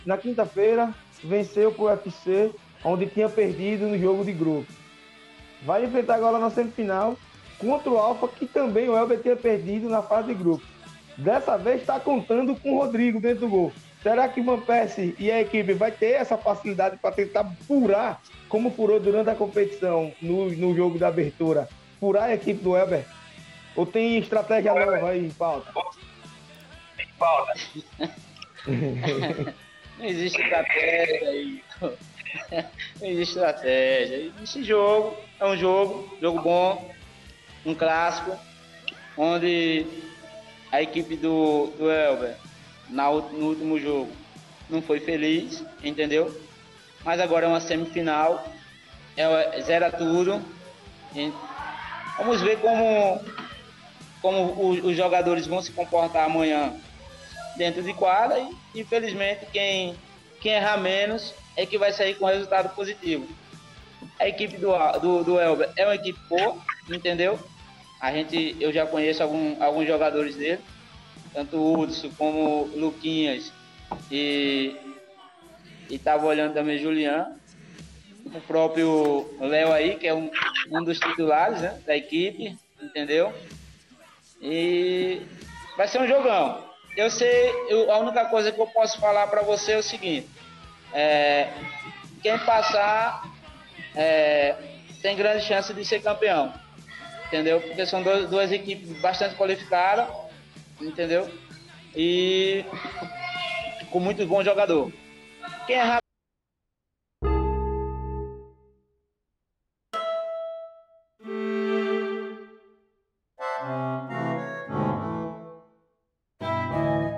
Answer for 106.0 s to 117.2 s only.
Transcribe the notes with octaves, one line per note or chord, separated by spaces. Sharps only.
C2 G#4 A5
E5
A3 G4
C5 D5 E5 F#5 A5
C3 C#4
C3 E3 A3 F#4 F5 A#5
C#5
D#2 G#2 B2 D3 A3 C#4
E3 A3
G2 B2 E4 E5 G5
D2 A2 E3 D#5 G#5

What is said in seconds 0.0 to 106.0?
na quinta-feira, venceu pro UFC onde tinha perdido no jogo de grupo. Vai enfrentar agora na semifinal contra o Alfa, que também o Elber tinha perdido na fase de grupo. Dessa vez está contando com o Rodrigo dentro do gol. Será que o Van Persie e a equipe vai ter essa facilidade para tentar furar, como furou durante a competição no, no jogo da abertura, furar a equipe do Elber? Ou tem estratégia nova aí em pauta? Pauta. Não existe estratégia aí. Não existe estratégia. Existe jogo, é um jogo, jogo bom, um clássico, onde a equipe do, do Elber, na, no último jogo, não foi feliz, entendeu? Mas agora é uma semifinal, é, zera tudo. Vamos ver como, como os, os jogadores vão se comportar amanhã dentro de quadra e infelizmente quem, quem errar menos é que vai sair com resultado positivo. A equipe do, do, do Elber é uma equipe boa, entendeu? A gente, eu já conheço algum, alguns jogadores dele, tanto o Hudson como o Luquinhas e estava olhando também Julian, o próprio Léo aí, que é um, um dos titulares né, da equipe, entendeu? E vai ser um jogão eu sei, eu, a única coisa que eu posso falar para você é o seguinte: é, quem passar é, tem grande chance de ser campeão, entendeu? Porque são dois, duas equipes bastante qualificadas, entendeu? E com muito bom jogador. Quem errar